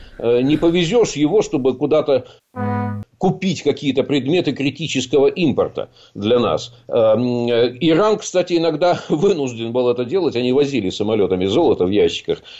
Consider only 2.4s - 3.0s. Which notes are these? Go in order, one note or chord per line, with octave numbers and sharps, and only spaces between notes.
G#2 B3